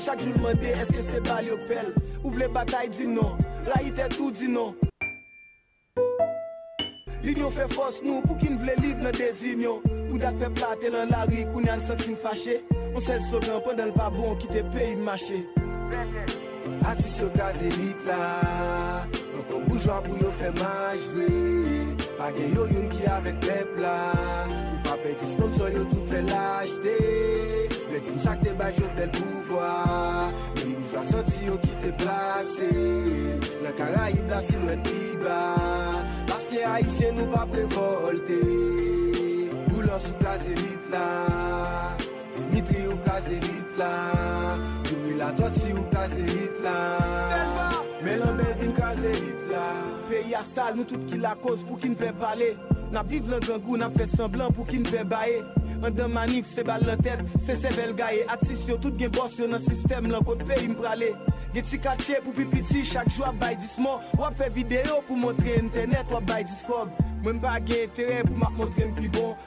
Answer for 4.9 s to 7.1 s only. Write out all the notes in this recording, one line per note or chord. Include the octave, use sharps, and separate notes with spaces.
D7
B4
E5
F#7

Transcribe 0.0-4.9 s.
Chaque jour demandé, est-ce que c'est pas yo pelle Ouvre les batailles, dis non. Raïté tout, dis non.